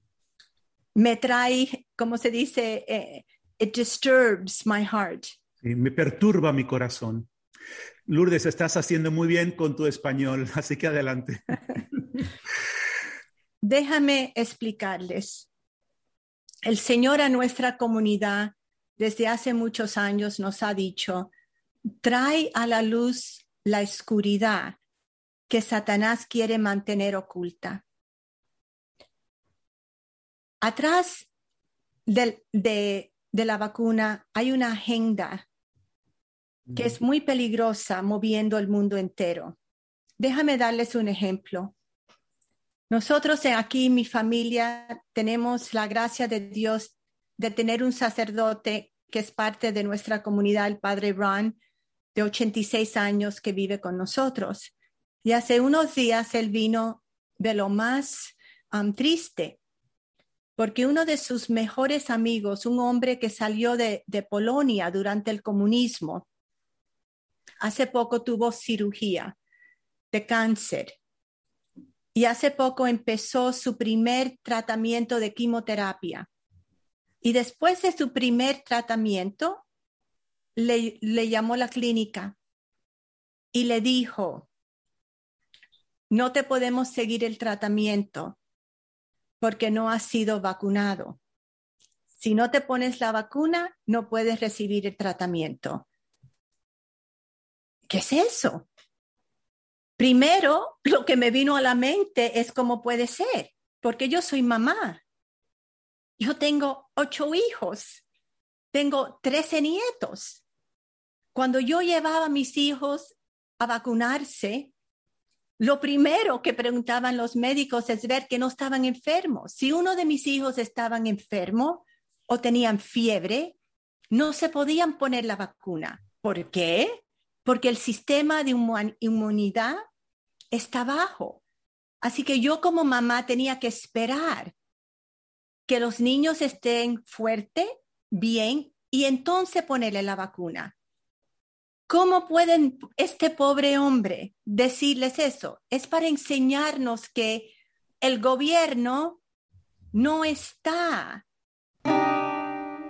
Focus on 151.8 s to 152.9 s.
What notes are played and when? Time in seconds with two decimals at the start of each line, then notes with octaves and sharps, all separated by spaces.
151.85 D4 D#4 G4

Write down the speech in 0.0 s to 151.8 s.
me trae, como se dice, eh, it disturbs my heart? me perturba mi corazón. Lourdes, estás haciendo muy bien con tu español, así que adelante. Déjame explicarles. El Señor a nuestra comunidad desde hace muchos años nos ha dicho, trae a la luz la oscuridad que Satanás quiere mantener oculta. Atrás de, de la vacuna hay una agenda que es muy peligrosa moviendo el mundo entero. Déjame darles un ejemplo. Nosotros aquí, mi familia, tenemos la gracia de Dios de tener un sacerdote que es parte de nuestra comunidad, el padre Ron, de 86 años, que vive con nosotros. Y hace unos días él vino de lo más um, triste, porque uno de sus mejores amigos, un hombre que salió de Polonia durante el comunismo, hace poco tuvo cirugía de cáncer y hace poco empezó su primer tratamiento de quimioterapia. Y después de su primer tratamiento, le, le llamó la clínica y le dijo, no te podemos seguir el tratamiento porque no has sido vacunado. Si no te pones la vacuna, no puedes recibir el tratamiento. ¿Qué es eso? Primero, lo que me vino a la mente es cómo puede ser, porque yo soy mamá. Yo tengo ocho hijos, tengo trece nietos. Cuando yo llevaba a mis hijos a vacunarse, lo primero que preguntaban los médicos es ver que no estaban enfermos. Si uno de mis hijos estaban enfermo o tenían fiebre, no se podían poner la vacuna. ¿Por qué? Porque el sistema de inmunidad está bajo. Así que yo como mamá tenía que esperar que los niños estén fuertes, bien, y entonces ponerle la vacuna. ¿Cómo pueden este pobre hombre decirles eso? Es para enseñarnos que el gobierno no está,